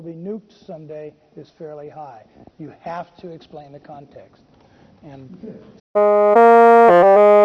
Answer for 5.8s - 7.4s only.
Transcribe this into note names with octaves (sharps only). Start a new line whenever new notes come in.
G#3
A#3
F3
G3
G#3